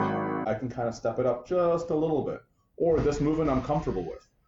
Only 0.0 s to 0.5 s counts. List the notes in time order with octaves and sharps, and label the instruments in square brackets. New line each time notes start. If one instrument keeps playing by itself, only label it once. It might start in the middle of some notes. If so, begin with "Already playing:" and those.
Already playing: [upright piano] G#1 G#2 D#3 F#3 B5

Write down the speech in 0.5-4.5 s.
I can kind of step it up just a little bit. Or this movement I'm comfortable with.